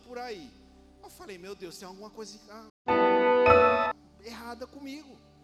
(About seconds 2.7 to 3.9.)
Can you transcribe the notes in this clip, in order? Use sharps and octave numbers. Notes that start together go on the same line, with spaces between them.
F#2 G3 B3 E4 A5
A#3 B4 C#5 E5 A5 D#6 E6 D#7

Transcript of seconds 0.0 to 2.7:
por aí. Eu falei, meu Deus, tem alguma coisa